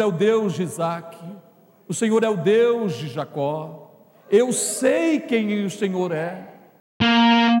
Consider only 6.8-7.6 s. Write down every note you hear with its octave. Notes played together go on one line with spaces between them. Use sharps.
A#3